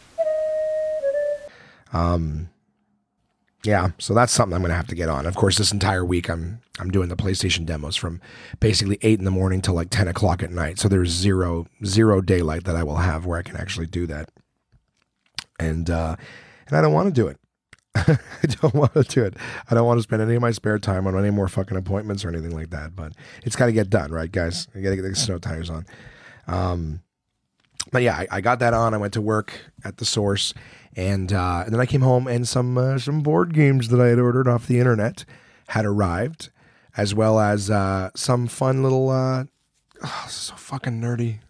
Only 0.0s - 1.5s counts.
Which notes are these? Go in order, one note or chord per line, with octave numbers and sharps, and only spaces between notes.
E5
D#5
C#5
D5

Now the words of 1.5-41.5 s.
Um, yeah, so that's something I'm going to have to get on. Of course, this entire week I'm I'm doing the PlayStation demos from basically eight in the morning till like ten o'clock at night. So there's zero zero daylight that I will have where I can actually do that, and uh, and I don't want to do it. I don't want to do it. I don't want to spend any of my spare time on any more fucking appointments or anything like that. But it's got to get done, right, guys? I got to get the snow tires on. Um, but yeah, I, I, got that on. I went to work at the source, and uh, and then I came home and some uh, some board games that I had ordered off the internet had arrived, as well as uh, some fun little. Uh, oh, so fucking nerdy.